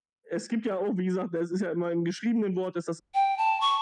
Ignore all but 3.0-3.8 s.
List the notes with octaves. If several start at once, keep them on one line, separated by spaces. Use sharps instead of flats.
G5
A5
C#6